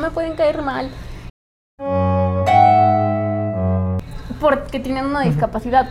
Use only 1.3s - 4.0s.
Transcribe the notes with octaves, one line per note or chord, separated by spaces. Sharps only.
F#2 C#4
G#2 E5 F#5 G5
F#2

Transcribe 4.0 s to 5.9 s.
porque tienen una discapacidad.